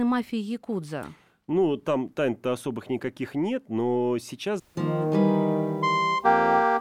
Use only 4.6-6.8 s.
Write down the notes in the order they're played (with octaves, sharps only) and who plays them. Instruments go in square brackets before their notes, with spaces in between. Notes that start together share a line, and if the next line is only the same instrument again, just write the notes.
[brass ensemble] D#3 [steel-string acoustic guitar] F3 A#3
[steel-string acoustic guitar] E3 G3 B4
[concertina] C6
[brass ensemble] F2 G5 [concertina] A#3 G4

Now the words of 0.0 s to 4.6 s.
мафии Якудза? Ну, там тайн-то особых никаких нет, но сейчас